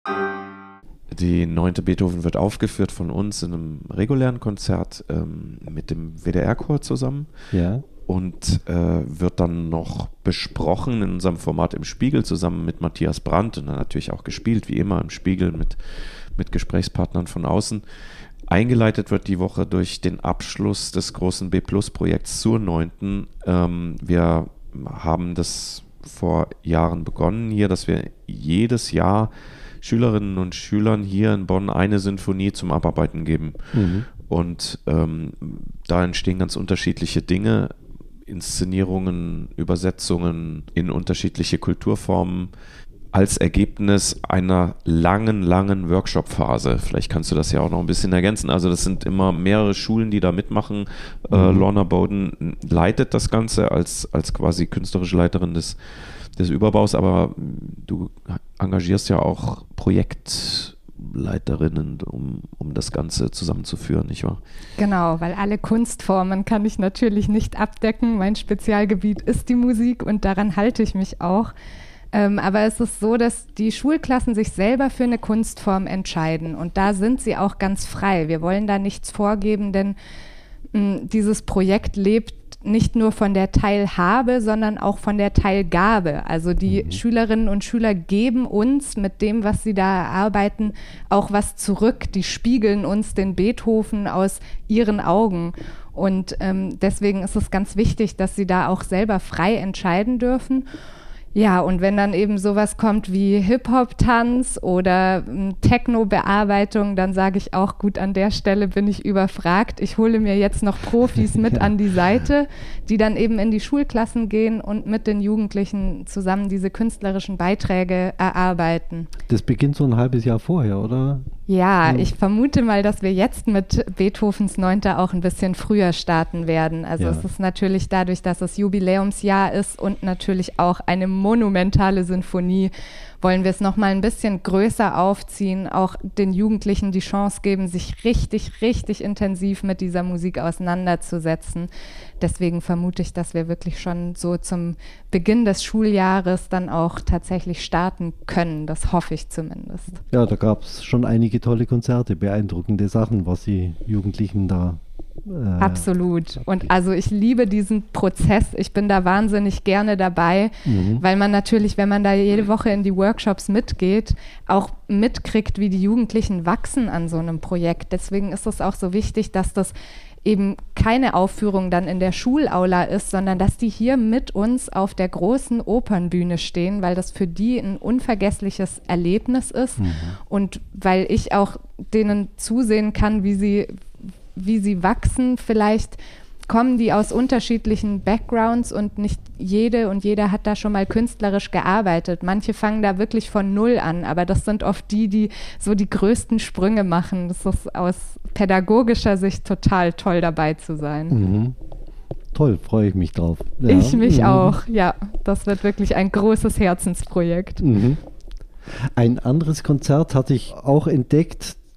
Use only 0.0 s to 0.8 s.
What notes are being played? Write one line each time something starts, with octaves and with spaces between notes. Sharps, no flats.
G2 G4 G5 D#6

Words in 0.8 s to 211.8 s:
Die neunte Beethoven wird aufgeführt von uns in einem regulären Konzert ähm, mit dem WDR-Chor zusammen Ja. und äh, wird dann noch besprochen in unserem Format im Spiegel zusammen mit Matthias Brandt und dann natürlich auch gespielt, wie immer im Spiegel mit, mit Gesprächspartnern von außen. Eingeleitet wird die Woche durch den Abschluss des großen B-Plus-Projekts zur neunten. Ähm, wir haben das vor Jahren begonnen hier, dass wir jedes Jahr Schülerinnen und Schülern hier in Bonn eine Sinfonie zum Abarbeiten geben. Mhm. Und ähm, da entstehen ganz unterschiedliche Dinge. Inszenierungen, Übersetzungen in unterschiedliche Kulturformen als Ergebnis einer langen, langen Workshop-Phase. Vielleicht kannst du das ja auch noch ein bisschen ergänzen. Also das sind immer mehrere Schulen, die da mitmachen. Äh, mhm. Äh, Lorna Bowden leitet das Ganze als, als quasi künstlerische Leiterin des, des Überbaus, aber du engagierst ja auch Projektleiterinnen, um, um das Ganze zusammenzuführen, nicht wahr? Genau, weil alle Kunstformen kann ich natürlich nicht abdecken. Mein Spezialgebiet ist die Musik und daran halte ich mich auch. Ähm, aber es ist so, dass die Schulklassen sich selber für eine Kunstform entscheiden und da sind sie auch ganz frei. Wir wollen da nichts vorgeben, denn mh, dieses Projekt lebt nicht nur von der Teilhabe, sondern auch von der Teilgabe. Also die mhm. Schülerinnen und Schüler geben uns mit dem, was sie da erarbeiten, auch was zurück. Die spiegeln uns den Beethoven aus ihren Augen. Und ähm, deswegen ist es ganz wichtig, dass sie da auch selber frei entscheiden dürfen. Ja, und wenn dann eben sowas kommt wie Hip-Hop-Tanz oder hm, Techno-Bearbeitung, dann sage ich auch, gut, an der Stelle bin ich überfragt. Ich hole mir jetzt noch Profis mit ja. an die Seite, die dann eben in die Schulklassen gehen und mit den Jugendlichen zusammen diese künstlerischen Beiträge erarbeiten. Das beginnt so ein halbes Jahr vorher, oder? Ja, hm. ich vermute mal, dass wir jetzt mit Beethovens Neunter auch ein bisschen früher starten werden. Also ja. es ist natürlich dadurch, dass es Jubiläumsjahr ist und natürlich auch eine monumentale Sinfonie wollen wir es noch mal ein bisschen größer aufziehen, auch den Jugendlichen die Chance geben, sich richtig, richtig intensiv mit dieser Musik auseinanderzusetzen. Deswegen vermute ich, dass wir wirklich schon so zum Beginn des Schuljahres dann auch tatsächlich starten können. Das hoffe ich zumindest. Ja, da gab es schon einige tolle Konzerte, beeindruckende Sachen, was die Jugendlichen da äh, Absolut. Und also ich liebe diesen Prozess. Ich bin da wahnsinnig gerne dabei, mhm. weil man natürlich, wenn man da jede Woche in die Workshops mitgeht, auch mitkriegt, wie die Jugendlichen wachsen an so einem Projekt. Deswegen ist es auch so wichtig, dass das eben keine Aufführung dann in der Schulaula ist, sondern dass die hier mit uns auf der großen Opernbühne stehen, weil das für die ein unvergessliches Erlebnis ist mhm. und weil ich auch denen zusehen kann, wie sie wie sie wachsen. Vielleicht kommen die aus unterschiedlichen Backgrounds und nicht jede und jeder hat da schon mal künstlerisch gearbeitet. Manche fangen da wirklich von Null an, aber das sind oft die, die so die größten Sprünge machen. Das ist aus pädagogischer Sicht total toll dabei zu sein. Mhm. Toll, freue ich mich drauf. Ja. Ich mich mhm. auch, ja. Das wird wirklich ein großes Herzensprojekt. Mhm. Ein anderes Konzert hatte ich auch entdeckt,